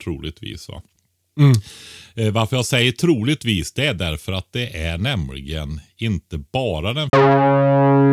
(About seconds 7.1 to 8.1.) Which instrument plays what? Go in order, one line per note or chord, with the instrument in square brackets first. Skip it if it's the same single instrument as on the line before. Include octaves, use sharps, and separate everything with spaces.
[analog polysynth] C#3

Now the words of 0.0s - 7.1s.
troligtvis. Va? Eh, varför jag säger troligtvis det är därför att det är nämligen inte bara den